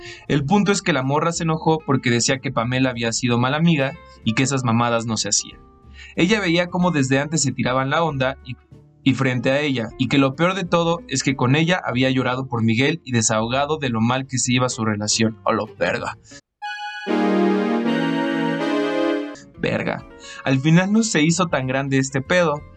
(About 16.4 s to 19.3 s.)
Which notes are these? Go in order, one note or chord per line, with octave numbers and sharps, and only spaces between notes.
G#5 F#6
G3 A#3 D#4 F4 G#4
E3 A#3 C#4 A#5 F#6 G6
D4 E4 G#4 C5 D#5 G6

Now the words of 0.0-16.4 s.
El punto es que la morra se enojó porque decía que Pamela había sido mala amiga y que esas mamadas no se hacían. Ella veía cómo desde antes se tiraban la onda y, frente a ella, y que lo peor de todo es que con ella había llorado por Miguel y desahogado de lo mal que se iba su relación. Oh, lo verga,